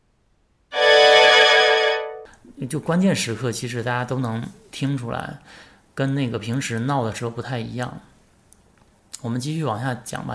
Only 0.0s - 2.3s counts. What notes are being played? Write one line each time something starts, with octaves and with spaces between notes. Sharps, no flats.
A4 B4 D5 D#5 F#5 G#6